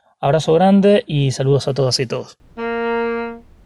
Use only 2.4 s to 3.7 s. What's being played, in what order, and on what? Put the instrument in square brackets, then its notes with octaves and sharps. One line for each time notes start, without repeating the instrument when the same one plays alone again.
[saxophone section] A#3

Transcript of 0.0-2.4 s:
Abrazo grande y saludos a todas y todos.